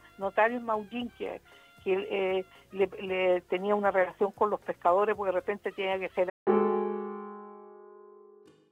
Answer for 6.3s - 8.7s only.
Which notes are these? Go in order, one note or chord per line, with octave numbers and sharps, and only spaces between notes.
G#3 F#4 G4 A4